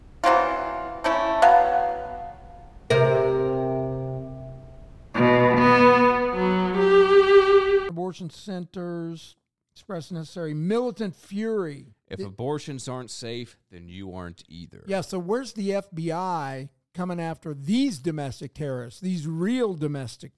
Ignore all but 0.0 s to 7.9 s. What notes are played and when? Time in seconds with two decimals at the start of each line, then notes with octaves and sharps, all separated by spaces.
0.24 E3 F#3 C4 F4
1.04 A3 C#4 E4
1.42 F#3 B3 F5
2.90 C3 A#4
5.13 B2
5.58 B3
6.34 F#3
6.78 G4